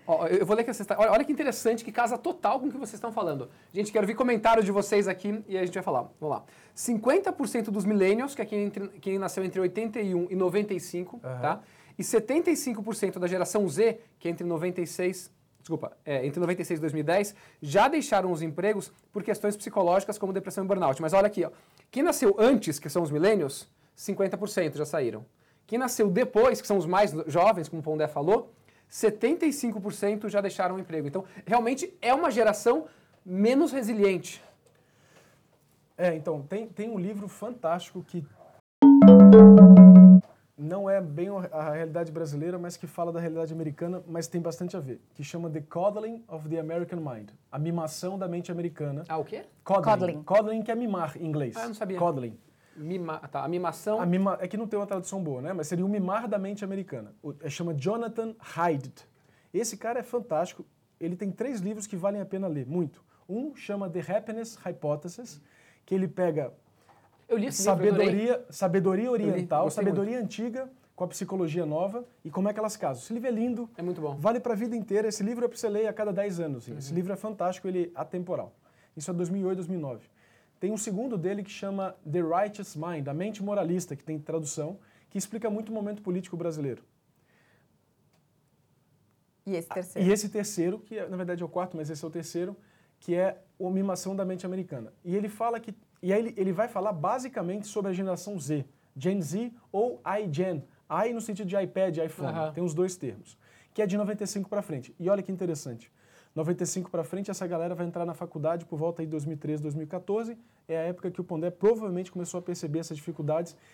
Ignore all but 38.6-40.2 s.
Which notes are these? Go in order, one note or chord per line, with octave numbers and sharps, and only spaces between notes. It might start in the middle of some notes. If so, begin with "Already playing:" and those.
C#4
G3
B4
G3
A4
G3
F#3
F#3
F#3